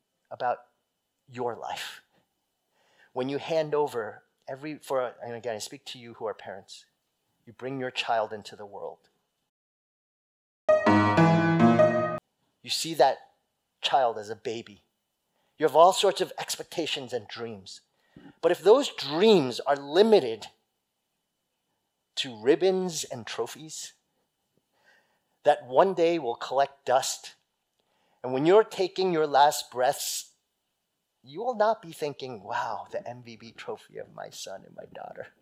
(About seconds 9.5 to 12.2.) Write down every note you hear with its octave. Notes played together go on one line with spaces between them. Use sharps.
D#5
G#2
E3
A#2
D#5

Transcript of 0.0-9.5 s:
about your life. When you hand over every, for, and again, I speak to you who are parents, you bring your child into the world.